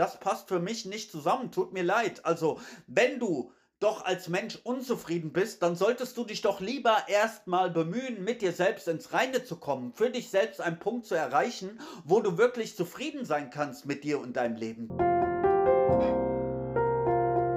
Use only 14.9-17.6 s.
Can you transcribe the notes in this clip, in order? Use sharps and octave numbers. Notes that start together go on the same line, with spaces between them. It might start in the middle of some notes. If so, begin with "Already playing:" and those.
Already playing: F1 F2 C3 A#3
F4
F4
G4
C5
C2 C3 A#3
A#4
F4
F4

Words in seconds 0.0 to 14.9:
Das passt für mich nicht zusammen, tut mir leid. Also, wenn du doch als Mensch unzufrieden bist, dann solltest du dich doch lieber erstmal bemühen, mit dir selbst ins Reine zu kommen, für dich selbst einen Punkt zu erreichen, wo du wirklich zufrieden sein kannst mit dir und deinem Leben.